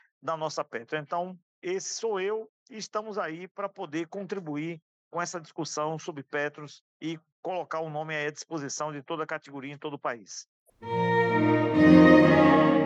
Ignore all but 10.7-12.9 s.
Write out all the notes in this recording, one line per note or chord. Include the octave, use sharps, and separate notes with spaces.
A#2 F3 A#3 A#4
A#2 A3 D#4
F2 D#3 F#3 C4 D#4 D#5
D#3 A#3 C#4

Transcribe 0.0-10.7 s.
da nossa Petro. Então, esse sou eu e estamos aí para poder contribuir com essa discussão sobre Petros e colocar o nome à disposição de toda a categoria em todo o país.